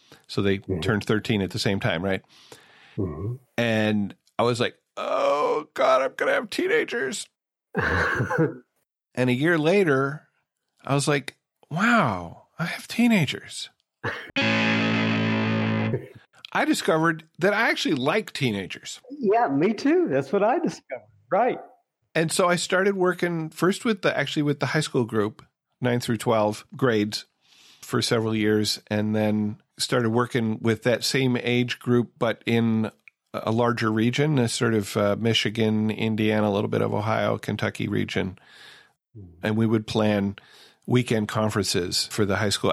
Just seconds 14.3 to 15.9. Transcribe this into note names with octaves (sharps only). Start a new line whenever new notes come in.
A2 C#4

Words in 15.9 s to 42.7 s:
I discovered that I actually like teenagers. Yeah, me too. That's what I discovered. Right. And so I started working first with the actually with the high school group, 9 through 12 grades for several years and then started working with that same age group but in a larger region, a sort of uh, Michigan, Indiana, a little bit of Ohio, Kentucky region. And we would plan weekend conferences for the high school.